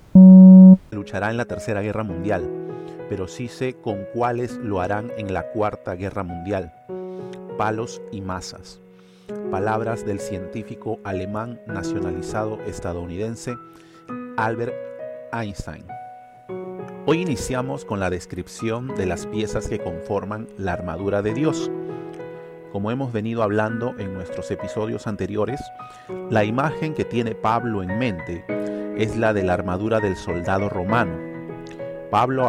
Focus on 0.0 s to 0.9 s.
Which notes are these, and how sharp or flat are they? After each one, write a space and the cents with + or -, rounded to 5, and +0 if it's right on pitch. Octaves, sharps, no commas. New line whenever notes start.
F#3 +20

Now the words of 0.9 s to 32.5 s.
luchará en la Tercera Guerra Mundial, pero sí sé con cuáles lo harán en la Cuarta Guerra Mundial. Palos y masas. Palabras del científico alemán nacionalizado estadounidense Albert Einstein. Hoy iniciamos con la descripción de las piezas que conforman la armadura de Dios. Como hemos venido hablando en nuestros episodios anteriores, la imagen que tiene Pablo en mente es la de la armadura del soldado romano. Pablo